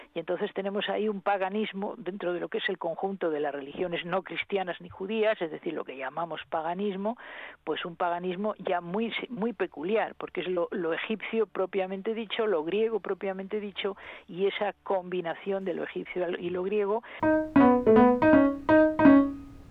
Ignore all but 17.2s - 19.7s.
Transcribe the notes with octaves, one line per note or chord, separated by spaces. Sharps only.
D#4
C#4
B3
A3
B3
D#4
C#4
D#4
D#4
C#4